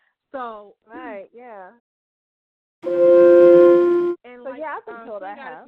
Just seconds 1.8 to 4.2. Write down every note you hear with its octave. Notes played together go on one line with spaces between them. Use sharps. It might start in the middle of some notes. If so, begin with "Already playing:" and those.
F4 C5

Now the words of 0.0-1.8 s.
So Right, yeah.